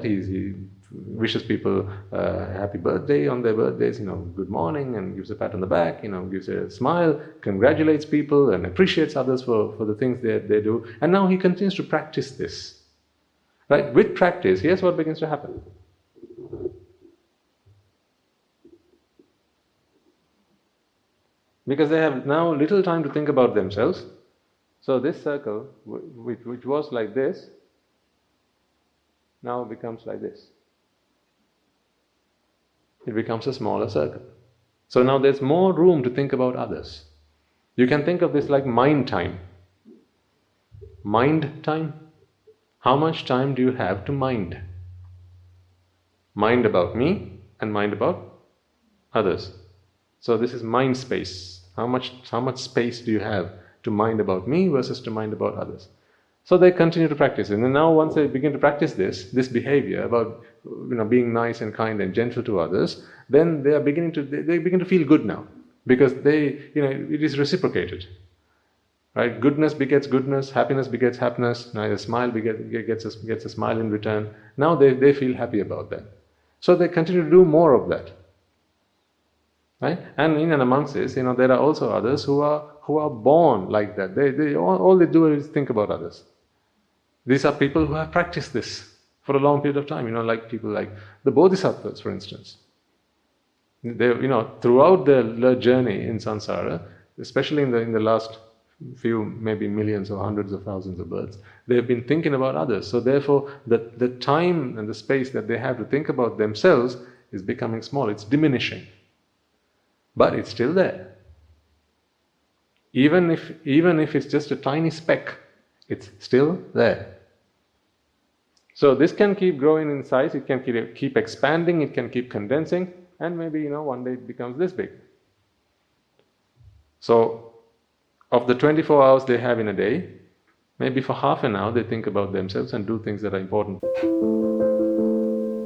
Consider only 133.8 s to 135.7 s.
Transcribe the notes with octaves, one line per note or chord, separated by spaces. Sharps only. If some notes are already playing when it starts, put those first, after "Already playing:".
C5
E4
A3
C5
C5
E4
A3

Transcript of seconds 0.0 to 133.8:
He's, he wishes people uh, happy birthday on their birthdays, you know, good morning, and gives a pat on the back, you know, gives a smile, congratulates people, and appreciates others for, for the things they, they do. And now he continues to practice this. Right? With practice, here's what begins to happen. Because they have now little time to think about themselves. So this circle, which, which was like this, now becomes like this it becomes a smaller circle. So now there's more room to think about others. You can think of this like mind time. Mind time? How much time do you have to mind? Mind about me and mind about others. So this is mind space. How much, how much space do you have to mind about me versus to mind about others? So they continue to practice. And now once they begin to practice this, this behavior about you know, being nice and kind and gentle to others, then they are beginning to, they, they begin to feel good now. Because they, you know, it is reciprocated. Right? Goodness begets goodness, happiness begets happiness, now a smile begets, gets, a, gets a smile in return. Now they, they feel happy about that. So they continue to do more of that. Right? And in and amongst this, you know, there are also others who are who are born like that. They, they all, all they do is think about others. These are people who have practiced this for a long period of time, you know, like people like the Bodhisattvas, for instance. They, you know, throughout their journey in samsara, especially in the, in the last few, maybe millions or hundreds of thousands of births, they've been thinking about others. So therefore, the, the time and the space that they have to think about themselves is becoming small. It's diminishing. But it's still there. Even if, even if it's just a tiny speck, it's still there. So this can keep growing in size, it can keep, expanding, it can keep condensing, and maybe you know one day it becomes this big. So of the 24 hours they have in a day, maybe for half an hour they think about themselves and do things that are important